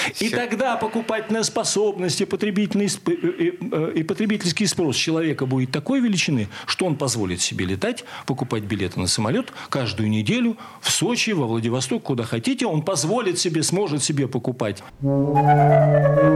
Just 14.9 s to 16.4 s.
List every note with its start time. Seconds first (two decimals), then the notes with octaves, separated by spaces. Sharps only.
15.01 C#3
15.24 D3
15.35 G#5
15.46 F#5
15.58 F5
15.69 E5
15.80 D#5
15.92 D5
16.02 C#5
16.14 D#3 C#5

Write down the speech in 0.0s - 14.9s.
И Се- тогда покупательная способность и потребительный, сп- и, и- и потребительский спрос человека будет такой величины, что он позволит себе летать, покупать билеты на самолет каждую неделю в Сочи, во Владивосток, куда хотите. Он позволит себе, сможет себе покупать.